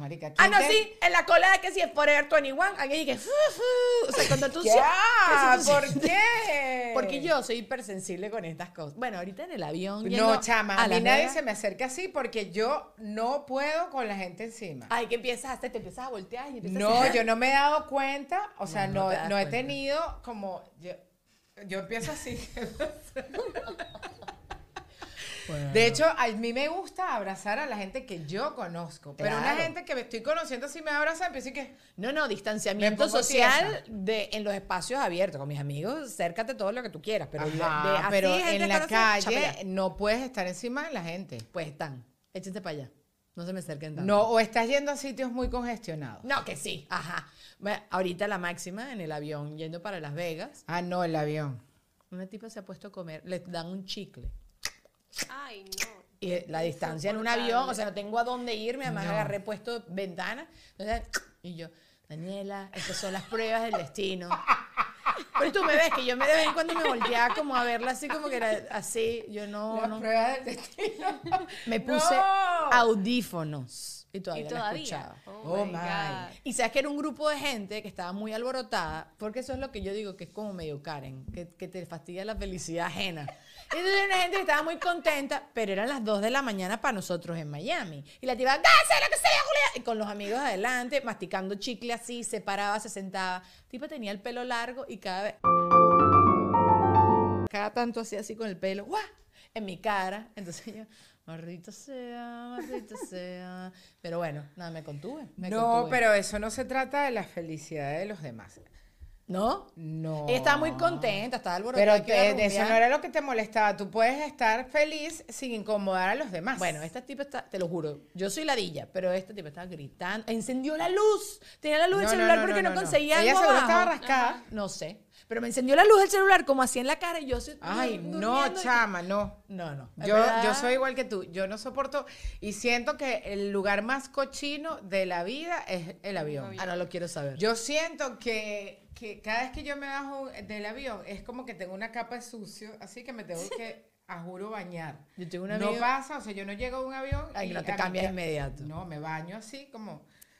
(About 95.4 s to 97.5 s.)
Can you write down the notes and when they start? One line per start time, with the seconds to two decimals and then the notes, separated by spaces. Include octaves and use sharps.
95.44 F3 D6
95.71 F3 D6
95.91 D6
95.99 G2 E6
96.12 D6
96.26 G1 C#6
96.54 F3 A#5
96.68 A5
96.81 G2 G5
96.95 A5
97.08 G1 A#5